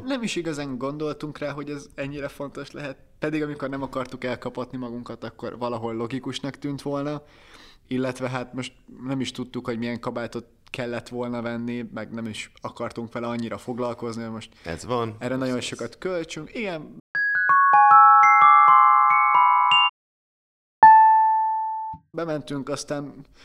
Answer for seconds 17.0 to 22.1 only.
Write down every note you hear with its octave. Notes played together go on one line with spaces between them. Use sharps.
G#6
F#6
C#6
G#5
E6
C7
D6
C6
C#7
B5
F7
A5